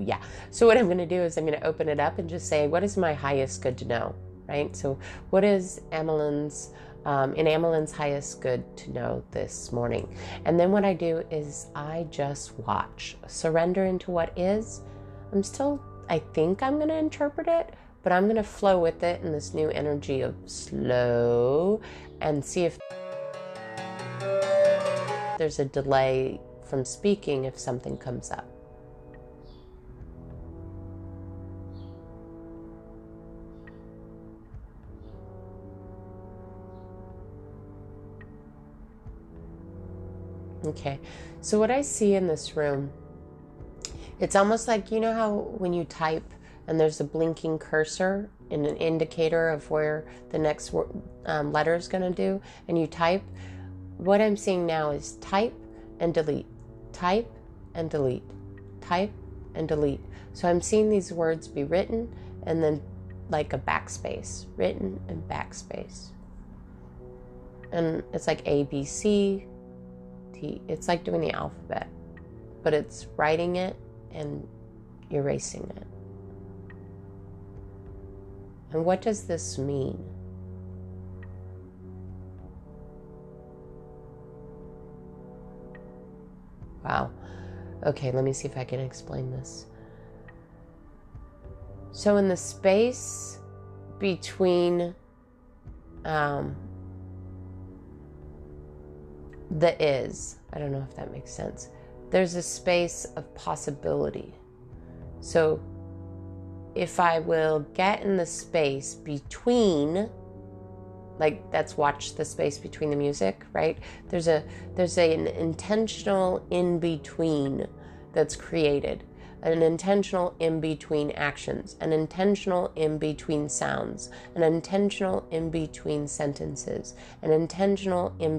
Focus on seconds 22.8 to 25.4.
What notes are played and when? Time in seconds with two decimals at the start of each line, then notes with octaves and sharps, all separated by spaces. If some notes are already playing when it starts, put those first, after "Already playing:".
Already playing: C#5 D#5
22.90 F#3
23.12 D3
23.33 F#3
23.55 A2
23.77 F#3
23.99 B2
24.20 G3
24.42 A2 C5 D5
24.65 F#3
24.80 D5
24.85 B2 B4 C#5
24.96 A#4 C5
25.07 G#3 A4 B4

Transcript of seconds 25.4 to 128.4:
there's a delay from speaking if something comes up. Okay, so what I see in this room, it's almost like you know how when you type and there's a blinking cursor and an indicator of where the next um, letter is going to do, and you type. What I'm seeing now is type and delete, type and delete, type and delete. So I'm seeing these words be written and then like a backspace, written and backspace. And it's like A, B, C, It's like doing the alphabet, but it's writing it and erasing it. And what does this mean? Wow. Okay, let me see if I can explain this. So, in the space between um, the is. I don't know if that makes sense. There's a space of possibility. So if I will get in the space between like that's watch the space between the music, right? There's a there's a, an intentional in between that's created. An intentional in between actions, an intentional in between sounds, an intentional in between sentences, an intentional in